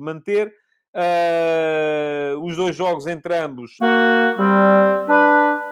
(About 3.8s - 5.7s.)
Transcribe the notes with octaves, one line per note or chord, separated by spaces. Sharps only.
A#3 F#4
G3 C4
D4 B4